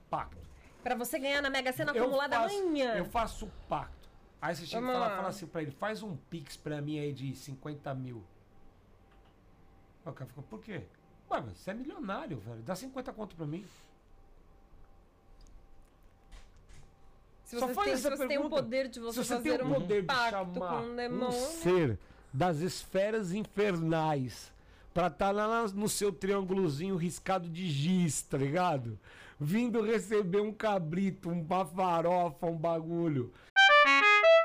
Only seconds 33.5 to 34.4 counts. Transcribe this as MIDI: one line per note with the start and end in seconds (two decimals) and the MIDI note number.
33.57 33.67 79
33.69 33.82 74
33.85 33.99 61
34.02 34.18 68
34.23 34.37 76